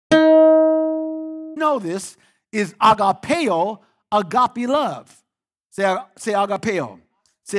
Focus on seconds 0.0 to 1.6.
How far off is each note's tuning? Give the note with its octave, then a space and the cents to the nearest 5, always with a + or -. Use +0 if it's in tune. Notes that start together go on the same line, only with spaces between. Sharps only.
D#4 +30